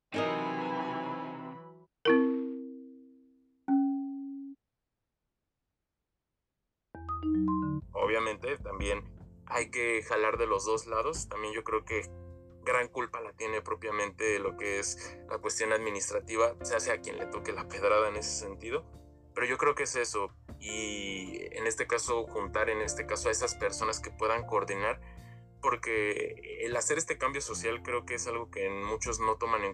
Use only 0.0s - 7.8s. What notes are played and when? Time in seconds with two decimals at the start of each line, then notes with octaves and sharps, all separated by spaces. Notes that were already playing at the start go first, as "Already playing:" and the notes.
0.14 C3 E3 F#3 D#4 A#4 D#5 G#5 B5
2.05 C4 E4 A#4
3.68 C#4
6.95 E2
7.09 D#6
7.23 D#4
7.35 F#3
7.48 C6
7.62 D3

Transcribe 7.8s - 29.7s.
Obviamente también hay que jalar de los dos lados. También yo creo que gran culpa la tiene propiamente lo que es la cuestión administrativa, se hace a quien le toque la pedrada en ese sentido. Pero yo creo que es eso. Y en este caso, juntar en este caso a esas personas que puedan coordinar, porque el hacer este cambio social creo que es algo que muchos no toman en